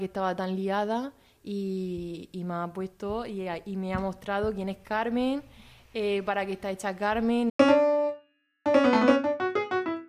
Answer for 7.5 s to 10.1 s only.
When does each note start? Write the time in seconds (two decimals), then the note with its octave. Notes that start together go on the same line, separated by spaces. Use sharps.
7.59 C#4
7.68 D4
8.66 D4
8.74 C#4
8.84 B3
8.93 A3
9.01 B3
9.08 C#4
9.24 D4
9.40 F#4
9.55 G#4
9.71 F#4
9.86 E4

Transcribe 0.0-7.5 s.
que estaba tan liada y, y me ha puesto y, y, me ha mostrado quién es Carmen, eh, para qué está hecha Carmen